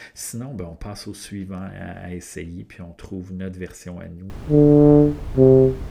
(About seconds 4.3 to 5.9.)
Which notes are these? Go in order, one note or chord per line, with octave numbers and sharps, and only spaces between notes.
D3
C3